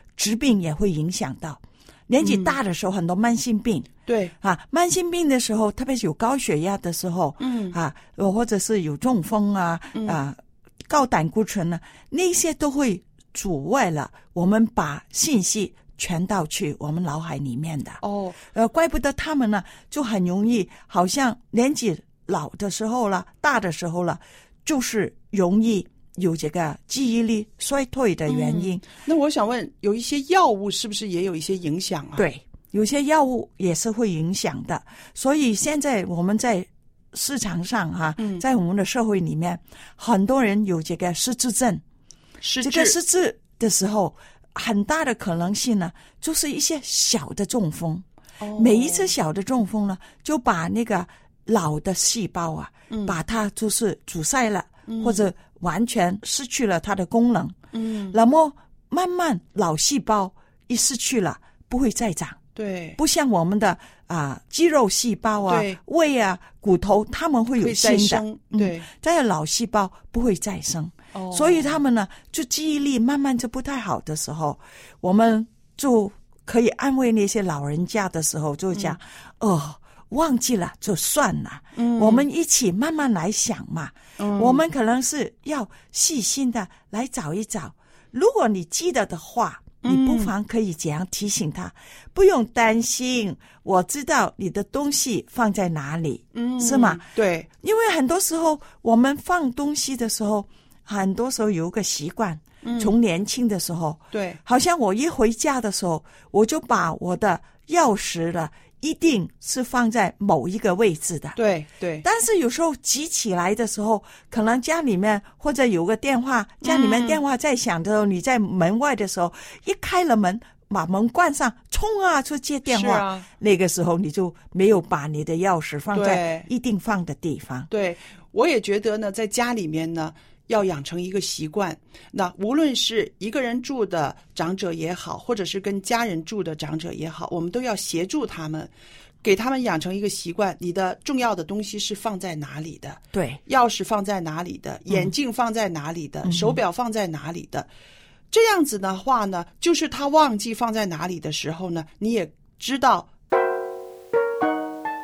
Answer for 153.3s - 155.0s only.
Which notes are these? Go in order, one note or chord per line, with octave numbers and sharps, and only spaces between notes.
F#4 A#4 C5 E5 G5 B5
A#4 C#5
D#4 F#5 C#6
A5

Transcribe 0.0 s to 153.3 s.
疾病也会影响到。年纪大的时候，很多慢性病，对。啊，慢性病的时候，特别是有高血压的时候，嗯。啊，呃或者是有中风啊，啊，高胆固醇呢，那些都会阻碍了我们把信息传到去我们脑海里面的。哦，呃，怪不得他们呢就很容易，好像年纪老的时候了，大的时候了，就是容易有这个记忆力衰退的原因。那我想问，有一些药物是不是也有一些影响啊？，对，有些药物也是会影响的。所以现在我们在市场上哈、嗯在我们的社会里面，很多人有这个失智症。失这个失智的时候，很大的可能性呢，就是一些小的中风。哦每一次小的中风呢，就把那个老的细胞啊，嗯把它就是阻塞了，嗯或者完全失去了它的功能。嗯，那么慢慢脑细胞一失去了，不会再长。对，不像我们的啊、肌肉细胞啊、胃啊、骨头，它们会有再新的。生，嗯。对，但是脑细胞不会再生，哦。所以他们呢，就记忆力慢慢就不太好的时候，我们就可以安慰那些老人家的时候，就讲、哦。忘记了就算了，嗯。我们一起慢慢来想嘛。嗯。我们可能是要细心的来找一找，如果你记得的话，嗯。你不妨可以这样提醒他，不用担心，我知道你的东西放在哪里，嗯是吗？对，因为很多时候我们放东西的时候，很多时候有一个习惯，嗯。从年轻的时候，对，好像我一回家的时候，我就把我的钥匙了，一定是放在某一个位置的。对对，但是有时候急起来的时候，可能家里面或者有个电话，家里面嗯电话在响的时候，你在门外的时候，一开了门，把门关上，冲啊去接电话。啊那个时候你就没有把你的钥匙放在一定放的地方。对，我也觉得呢，在家里面呢，要养成一个习惯。那无论是一个人住的长者也好，或者是跟家人住的长者也好，我们都要协助他们，给他们养成一个习惯。你的重要的东西是放在哪里的？对，钥匙放在哪里的？眼镜放在哪里的？手表放在哪里的？这样子的话呢，就是他忘记放在哪里的时候呢，你也知道